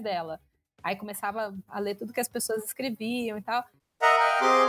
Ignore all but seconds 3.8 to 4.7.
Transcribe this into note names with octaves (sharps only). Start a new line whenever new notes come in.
A#4 D#5 E5 F#5 A#5
D#5 F5 G5
C4 G4 G#4 C6 D6